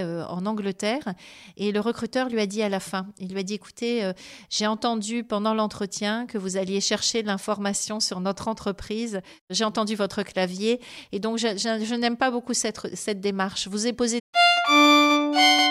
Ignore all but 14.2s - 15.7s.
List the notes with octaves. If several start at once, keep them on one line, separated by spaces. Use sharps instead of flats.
F5
D4 D6
F#5 C6